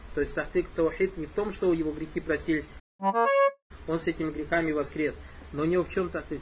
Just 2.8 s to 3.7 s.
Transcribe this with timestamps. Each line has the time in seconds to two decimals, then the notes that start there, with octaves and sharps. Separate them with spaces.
3.02 G3
3.14 A#3
3.25 C#5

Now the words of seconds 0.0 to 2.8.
То есть тахтик таухид не в том, что его грехи простились,